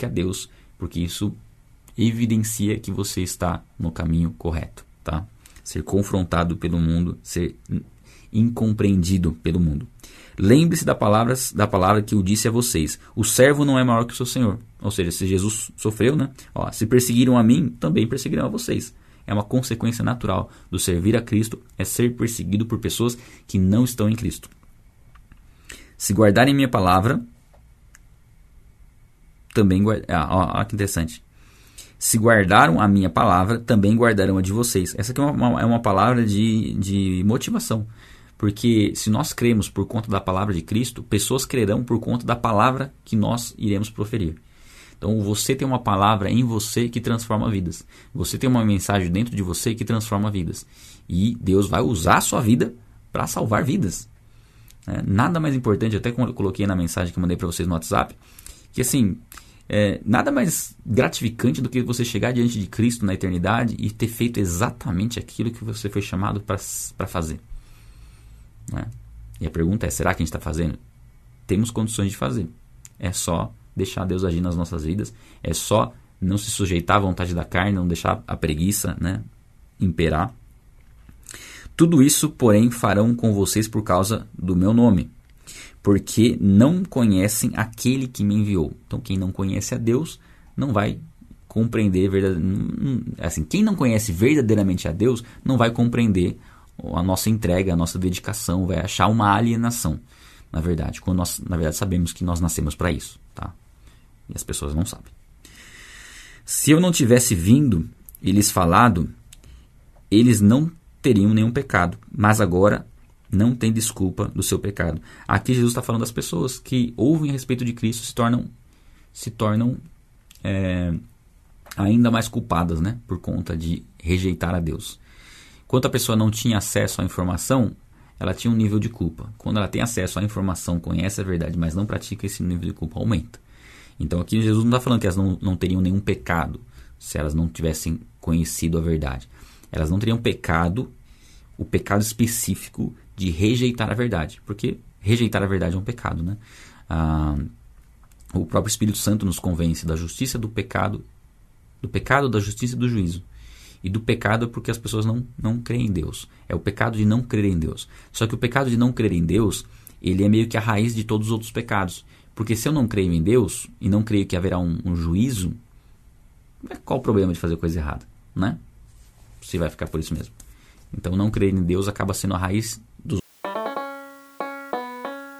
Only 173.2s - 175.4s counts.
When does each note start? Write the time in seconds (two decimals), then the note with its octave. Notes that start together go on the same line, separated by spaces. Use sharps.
173.44 G3
173.55 A3
173.66 C#4
173.76 C#4
174.40 C#4
174.73 B3
175.05 C#4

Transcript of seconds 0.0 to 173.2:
a Deus, porque isso evidencia que você está no caminho correto, tá? Ser confrontado pelo mundo, ser incompreendido pelo mundo. Lembre-se da palavra, da palavra que eu disse a vocês: o servo não é maior que o seu senhor. Ou seja, se Jesus sofreu, né? Ó, se perseguiram a mim, também perseguirão a vocês. É uma consequência natural do servir a Cristo, é ser perseguido por pessoas que não estão em Cristo. Se guardarem minha palavra, também. Ah, ó, ó, que interessante. Se guardaram a minha palavra, também guardarão a de vocês. Essa aqui é uma, é uma palavra de, de motivação. Porque se nós cremos por conta da palavra de Cristo, pessoas crerão por conta da palavra que nós iremos proferir. Então você tem uma palavra em você que transforma vidas. Você tem uma mensagem dentro de você que transforma vidas. E Deus vai usar a sua vida para salvar vidas. É, nada mais importante, até eu coloquei na mensagem que eu mandei para vocês no WhatsApp, que assim, é, nada mais gratificante do que você chegar diante de Cristo na eternidade e ter feito exatamente aquilo que você foi chamado para fazer. Né? E a pergunta é: será que a gente está fazendo? Temos condições de fazer. É só deixar Deus agir nas nossas vidas. É só não se sujeitar à vontade da carne, não deixar a preguiça né, imperar. Tudo isso, porém, farão com vocês por causa do meu nome, porque não conhecem aquele que me enviou. Então, quem não conhece a Deus não vai compreender. Assim, quem não conhece verdadeiramente a Deus não vai compreender a nossa entrega, a nossa dedicação, vai achar uma alienação, na verdade, quando nós, na verdade, sabemos que nós nascemos para isso, tá? E as pessoas não sabem. Se eu não tivesse vindo e lhes falado, eles não teriam nenhum pecado, mas agora não tem desculpa do seu pecado. Aqui Jesus está falando das pessoas que ouvem a respeito de Cristo se tornam se tornam é, ainda mais culpadas, né, por conta de rejeitar a Deus. Quando a pessoa não tinha acesso à informação, ela tinha um nível de culpa. Quando ela tem acesso à informação, conhece a verdade, mas não pratica, esse nível de culpa aumenta. Então aqui Jesus não está falando que elas não, não teriam nenhum pecado se elas não tivessem conhecido a verdade. Elas não teriam pecado, o pecado específico de rejeitar a verdade. Porque rejeitar a verdade é um pecado, né? Ah, o próprio Espírito Santo nos convence da justiça do pecado, do pecado, da justiça e do juízo. E do pecado é porque as pessoas não, não creem em Deus. É o pecado de não crer em Deus. Só que o pecado de não crer em Deus, ele é meio que a raiz de todos os outros pecados. Porque se eu não creio em Deus e não creio que haverá um, um juízo, é, qual o problema de fazer coisa errada, né? Se vai ficar por isso mesmo. Então não crer em Deus acaba sendo a raiz dos